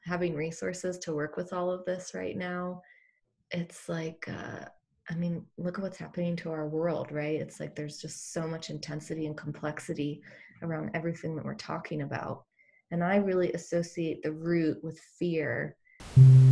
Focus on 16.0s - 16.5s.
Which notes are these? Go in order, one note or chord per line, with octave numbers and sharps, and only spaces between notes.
C3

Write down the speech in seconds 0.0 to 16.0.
Having resources to work with all of this right now it's like uh, i mean look at what's happening to our world right? It's like there's just so much intensity and complexity around everything that we're talking about. And i really associate the root with fear.